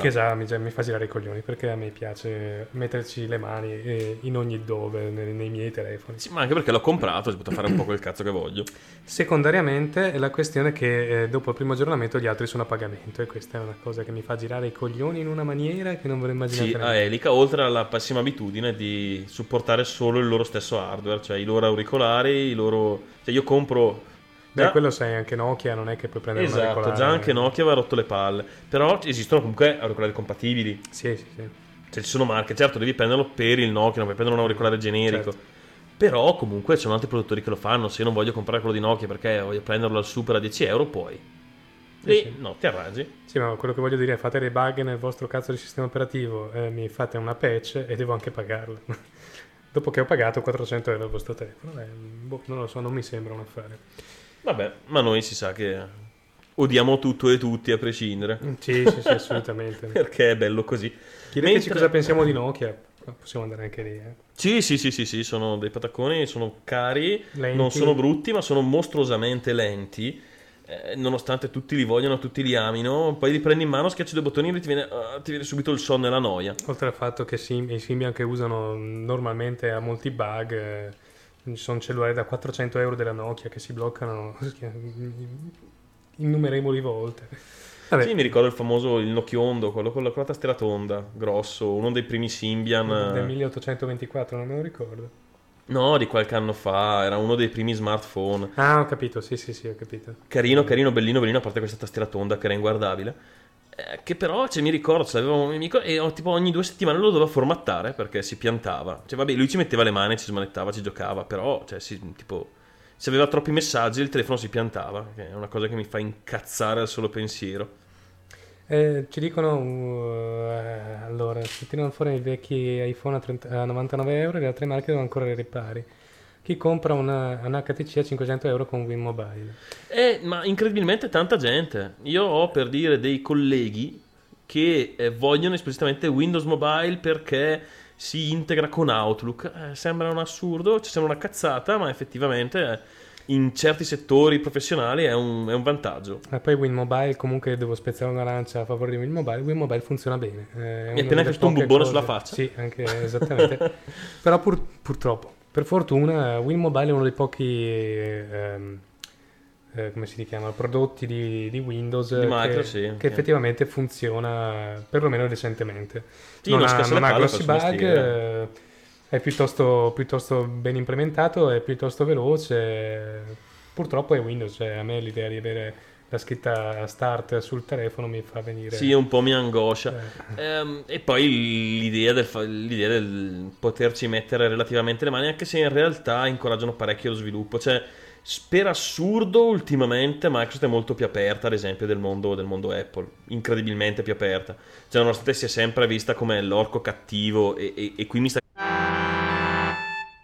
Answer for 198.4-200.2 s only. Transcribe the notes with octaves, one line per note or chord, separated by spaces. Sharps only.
F2 E3 G3 G5
G5
A5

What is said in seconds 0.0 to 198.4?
Che già mi, già mi fa girare i coglioni perché a me piace metterci le mani eh, in ogni dove nei, nei miei telefoni. Sì, ma anche perché l'ho comprato, si può fare un po' quel cazzo che voglio. Secondariamente è la questione che eh, dopo il primo aggiornamento gli altri sono a pagamento e questa è una cosa che mi fa girare i coglioni in una maniera che non vorrei immaginare. Sì, a Elica, oltre alla pessima abitudine di supportare solo il loro stesso hardware, cioè i loro auricolari, i loro... Cioè io compro... Beh, già- quello sai, anche Nokia non è che puoi prendere Esatto, regolare. già anche Nokia aveva rotto le palle. Però esistono comunque auricolari compatibili. Sì, sì, sì. Cioè ci sono marche, certo devi prenderlo per il Nokia, non puoi prendere un auricolare generico. Certo. Però comunque ci sono altri produttori che lo fanno. Se io non voglio comprare quello di Nokia perché voglio prenderlo al super a 10 euro, puoi. Sì, sì. no, ti arrangi. Sì, ma quello che voglio dire è fate dei bug nel vostro cazzo di sistema operativo, eh, mi fate una patch e devo anche pagarla. Dopo che ho pagato 400 euro il vostro telefono, eh, boh, non lo so, non mi sembra un affare. Vabbè, ma noi si sa che odiamo tutto e tutti a prescindere. Sì, sì, sì, assolutamente. Perché è bello così. Chiedeteci Mentre- cosa pensiamo di Nokia, possiamo andare anche lì. Eh. Sì, sì, sì, sì, sì, sono dei patacconi, sono cari, Lenti. non sono brutti, ma sono mostruosamente lenti. eh, nonostante tutti li vogliano, tutti li amino, poi li prendi in mano, schiacci due bottoni e ti viene, ah, ti viene subito il sonno e la noia. Oltre al fatto che sim- i Symbian che usano normalmente a molti bug, eh, ci sono cellulari da 400 euro della Nokia che si bloccano innumerevoli volte. Vabbè, Sì, mi ricordo il famoso il Nokiondo, quello con la, con la tastiera tonda, grosso, uno dei primi Symbian. del eh, 1824, non me lo ricordo. No, di qualche anno fa, era uno dei primi smartphone. Ah, ho capito, sì, sì, sì, ho capito. Carino, carino, bellino, bellino, a parte questa tastiera tonda che era inguardabile. Eh, che però, cioè, mi ricordo, ce l'aveva un amico e tipo ogni due settimane lo doveva formattare perché si piantava. Cioè, vabbè, lui ci metteva le mani, ci smanettava, ci giocava, però, cioè, si, tipo, se aveva troppi messaggi il telefono si piantava, che è una cosa che mi fa incazzare al solo pensiero. Eh, ci dicono, uh, eh, allora, si tirano fuori i vecchi iPhone a, 30 a 99 euro e le altre marche devono ancora i ripari. Chi compra una, un HTC a 500 euro con Win Mobile? Eh, ma incredibilmente tanta gente. Io ho per dire dei colleghi che eh, vogliono esplicitamente Windows Mobile perché si integra con Outlook. Eh, sembra un assurdo, ci sembra una cazzata, ma effettivamente eh, in certi settori professionali è un, è un vantaggio. Ma poi Win Mobile, comunque devo spezzare una lancia a favore di Win Mobile. Win Mobile funziona bene. Eh, è appena cresciuto un bubbone cose- sulla faccia. Sì, anche esattamente. Però pur- purtroppo, per fortuna, Win Mobile è uno dei pochi, ehm, eh, come si chiama, prodotti di, di Windows Di che, Micro, sì, che sì. effettivamente funziona perlomeno decentemente. Sì, non ha, non ha grossi bug, eh, è piuttosto, piuttosto ben implementato, è piuttosto veloce. Purtroppo è Windows, cioè a me l'idea di avere la scritta start sul telefono mi fa venire... Sì, un po' mi angoscia. Eh. Ehm, e poi l'idea del, l'idea del poterci mettere relativamente le mani, anche se in realtà incoraggiano parecchio lo sviluppo. Cioè, per assurdo, ultimamente Microsoft è molto più aperta, ad esempio, del mondo, del mondo Apple. Incredibilmente più aperta. Cioè, nonostante si è sempre vista come l'orco cattivo, e, e- e qui mi sta